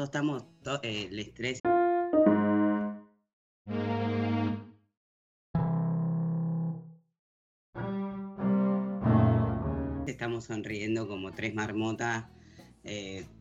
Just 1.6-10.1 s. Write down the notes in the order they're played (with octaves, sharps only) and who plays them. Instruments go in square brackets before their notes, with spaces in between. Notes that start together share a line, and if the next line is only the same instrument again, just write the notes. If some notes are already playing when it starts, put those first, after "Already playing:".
[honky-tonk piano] F4
D#4
G#2
[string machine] G#2 A#3
[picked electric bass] C3 E3
[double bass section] G3
C3 G3 A#3
C#2 F#2 A#2 D#3 A3 A#3
D#2 C#3